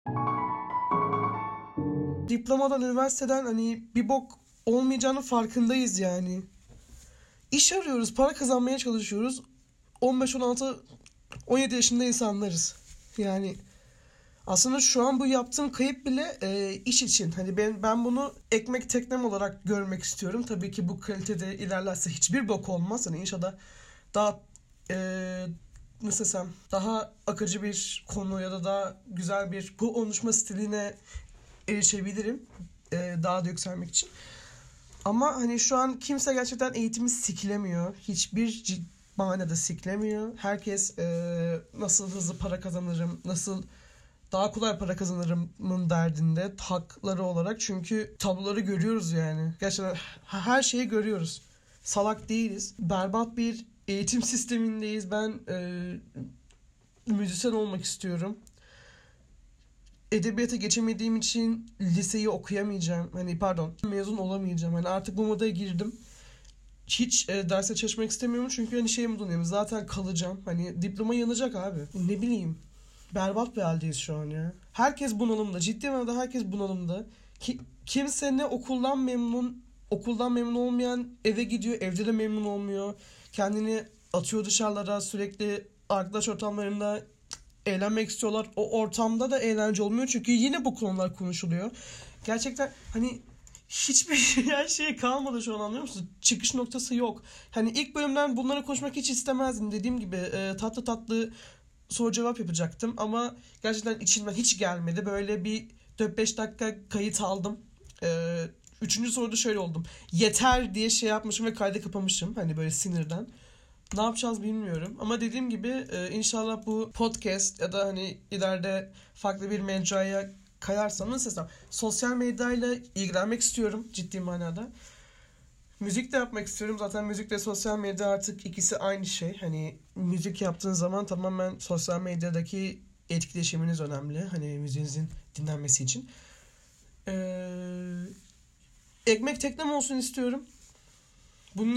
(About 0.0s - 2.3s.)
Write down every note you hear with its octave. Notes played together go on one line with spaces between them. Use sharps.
B1 B2 A3 G#5
C#6
C#6
B5
A5
B5
A1 A2 G#3 C#6
C#6
C#6
C#6
A5
F#1 F#2 D3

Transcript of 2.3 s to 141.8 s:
diplomadan, üniversiteden hani bir bok olmayacağını farkındayız yani. İş arıyoruz, para kazanmaya çalışıyoruz. 15, 16, 17 yaşında insanlarız. Yani aslında şu an bu yaptığım kayıp bile e, iş için. Hani ben ben bunu ekmek teknem olarak görmek istiyorum. Tabii ki bu kalitede ilerlerse hiçbir bok olmaz. Hani inşallah daha e, nasıl desem daha akıcı bir konu ya da daha güzel bir bu konuşma stiline erişebilirim. E, daha da yükselmek için. Ama hani şu an kimse gerçekten eğitimi siklemiyor. Hiçbir manada siklemiyor. Herkes e, nasıl hızlı para kazanırım, nasıl daha kolay para kazanırımın derdinde hakları olarak. Çünkü tabloları görüyoruz yani. Gerçekten her şeyi görüyoruz. Salak değiliz. Berbat bir eğitim sistemindeyiz. Ben e, müzisyen olmak istiyorum edebiyata geçemediğim için liseyi okuyamayacağım. Hani pardon mezun olamayacağım. Hani artık bu modaya girdim. Hiç e, derse çalışmak istemiyorum çünkü hani şey modundayım. Zaten kalacağım. Hani diploma yanacak abi. Ne bileyim. Berbat bir haldeyiz şu an ya. Herkes bunalımda. Ciddi manada herkes bunalımda. Ki, kimse ne okuldan memnun, okuldan memnun olmayan eve gidiyor, evde de memnun olmuyor. Kendini atıyor dışarılara sürekli arkadaş ortamlarında eğlenmek istiyorlar. O ortamda da eğlence olmuyor çünkü yine bu konular konuşuluyor. Gerçekten hani hiçbir şey, şey kalmadı şu an anlıyor musunuz? Çıkış noktası yok. Hani ilk bölümden bunları konuşmak hiç istemezdim. Dediğim gibi e, tatlı tatlı soru cevap yapacaktım ama gerçekten içimden hiç gelmedi. Böyle bir 4-5 dakika kayıt aldım. Ee, üçüncü soruda şöyle oldum. Yeter diye şey yapmışım ve kaydı kapamışım. Hani böyle sinirden. Ne yapacağız bilmiyorum. Ama dediğim gibi e, inşallah bu podcast ya da hani ileride farklı bir mecraya kayarsam nasıl desem sosyal medyayla ilgilenmek istiyorum ciddi manada. Müzik de yapmak istiyorum. Zaten müzikle sosyal medya artık ikisi aynı şey. Hani müzik yaptığın zaman tamamen sosyal medyadaki etkileşiminiz önemli. Hani müziğinizin dinlenmesi için. Ee, ekmek teknem olsun istiyorum. Bunun